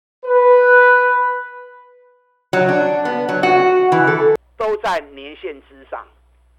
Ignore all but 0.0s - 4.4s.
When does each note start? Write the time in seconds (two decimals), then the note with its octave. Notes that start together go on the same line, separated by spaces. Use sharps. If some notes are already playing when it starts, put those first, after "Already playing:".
0.25 B4
2.53 F#3
2.69 D4
3.05 B3
3.29 F#3
3.43 F#4
3.92 E3
4.07 A4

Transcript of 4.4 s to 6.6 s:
都在年线之上，